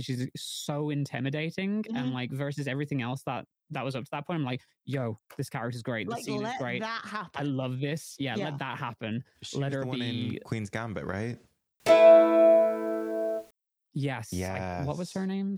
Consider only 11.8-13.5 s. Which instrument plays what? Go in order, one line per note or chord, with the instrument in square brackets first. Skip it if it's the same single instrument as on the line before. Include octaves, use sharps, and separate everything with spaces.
[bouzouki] A3 E4 B4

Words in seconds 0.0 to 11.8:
And she's so intimidating, and Mhm. like versus everything else that that was up to that point. I'm like, yo, this character's great. The like scene is great. that I love this. Yeah, Yeah. let that happen. She Let her the one be- in Queen's Gambit, right?